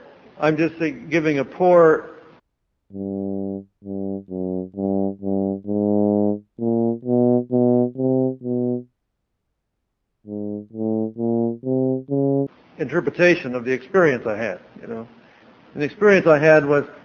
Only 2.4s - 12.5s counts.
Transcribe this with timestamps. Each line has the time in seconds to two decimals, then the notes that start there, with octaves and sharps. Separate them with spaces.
2.93 G2
3.84 G2
4.30 F#2
4.76 G2
5.22 G2
5.67 G#2
6.59 A#2
7.05 B2
7.51 B2
7.97 C3
8.43 B2
10.27 G#2
10.73 A2
11.18 A#2
11.64 C3
12.10 C#3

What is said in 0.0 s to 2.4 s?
I'm just giving a poor